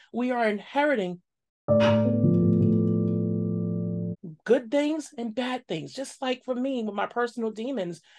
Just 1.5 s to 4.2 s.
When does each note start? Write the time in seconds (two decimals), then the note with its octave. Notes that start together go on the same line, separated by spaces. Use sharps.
1.68 A2 D5
1.87 A2
2.05 B3
2.23 F3
2.42 A2
2.61 A2